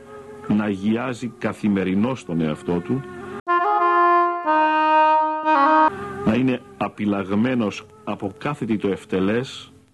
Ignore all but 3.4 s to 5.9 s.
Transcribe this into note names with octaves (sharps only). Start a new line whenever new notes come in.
F4
F4
G#4
F4
D#4
D#4
C#4
D#4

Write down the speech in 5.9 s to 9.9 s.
να είναι απειλαγμένος από κάθε τι το ευτελές